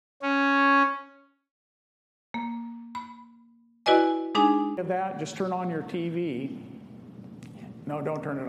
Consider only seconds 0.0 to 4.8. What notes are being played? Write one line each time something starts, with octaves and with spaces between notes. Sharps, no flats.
C#4
A#3
B5
E4 F#4 B4 D5 D#5 G#5
G#3 D4 D#4 G#4 G#5